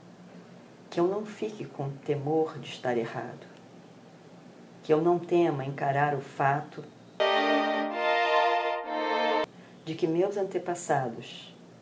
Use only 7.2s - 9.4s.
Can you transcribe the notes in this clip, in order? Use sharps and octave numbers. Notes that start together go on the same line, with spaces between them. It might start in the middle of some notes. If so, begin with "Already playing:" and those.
Already playing: A3 D4 G4 A#4 D#5
F4 A#4 D#5 A5
A#3 D#4 A4 C5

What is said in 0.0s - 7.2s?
Que eu não fique com temor de estar errado. Que eu não tema encarar o fato